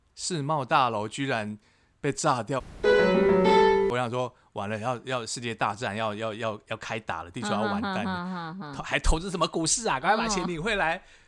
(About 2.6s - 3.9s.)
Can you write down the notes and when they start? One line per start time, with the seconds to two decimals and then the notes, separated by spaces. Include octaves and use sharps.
2.84 G#3 B4
2.99 F#3
3.14 G3
3.29 F#3
3.45 G3 A4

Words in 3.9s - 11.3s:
我想说，完了，要要世界大战，要要要要开打了，地球要完蛋了，了投还投资什么股市啊？赶快把钱领回来，